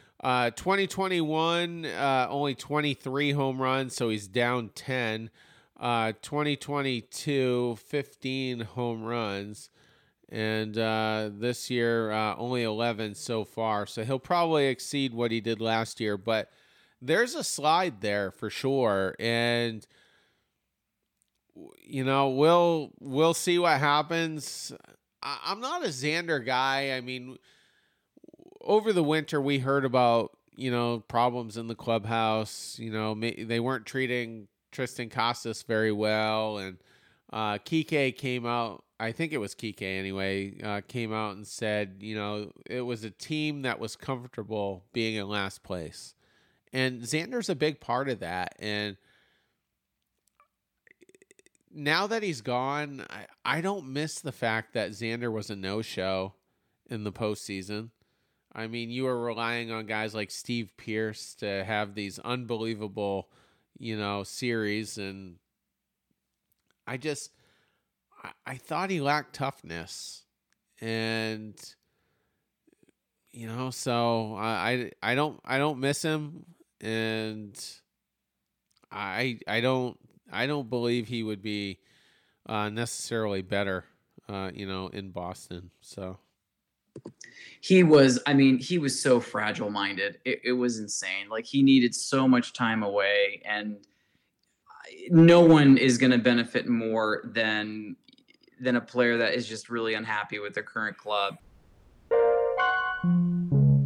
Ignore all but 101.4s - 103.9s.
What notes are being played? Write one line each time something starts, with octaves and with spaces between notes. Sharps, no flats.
A#4 C5 D5 F5
F#5 C6 C#6 F#6
F3
C#3 G#3